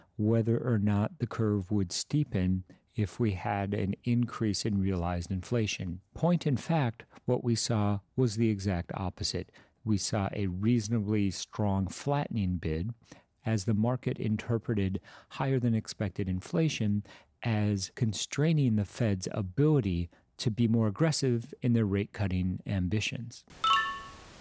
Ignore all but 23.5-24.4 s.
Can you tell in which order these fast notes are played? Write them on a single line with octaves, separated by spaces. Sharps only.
E6 F#7 C#6 F7 A6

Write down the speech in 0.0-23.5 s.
whether or not the curve would steepen if we had an increase in realized inflation. Point in fact, what we saw was the exact opposite. We saw a reasonably strong flattening bid as the market interpreted higher than expected inflation as constraining the Fed's ability to be more aggressive in their rate cutting ambitions.